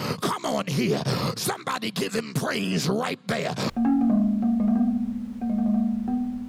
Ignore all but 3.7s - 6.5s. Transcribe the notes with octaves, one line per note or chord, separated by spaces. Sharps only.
A#3
C#4
A#3
G#3
A#3
G#3
A#3
B3
A#3
G#3
A#3
G#3
A#3
B3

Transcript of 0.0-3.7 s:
Come on here. Somebody give him praise right there.